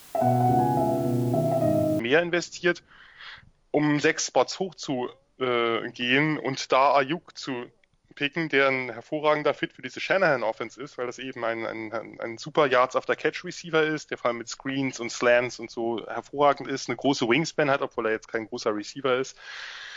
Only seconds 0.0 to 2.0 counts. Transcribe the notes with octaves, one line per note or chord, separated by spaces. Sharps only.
E5
B2 F#5
F#5
C#2
G#5
C#2 E5
B2
D#3 E5
E5
G#2 D#5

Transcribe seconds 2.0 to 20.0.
mehr investiert, um sechs Spots hochzugehen und da Ayuk zu picken, der ein hervorragender Fit für diese Shanahan-Offense ist, weil das eben ein, ein, ein super Yards after Catch Receiver ist, der vor allem mit Screens und Slants und so hervorragend ist, eine große Wingspan hat, obwohl er jetzt kein großer Receiver ist.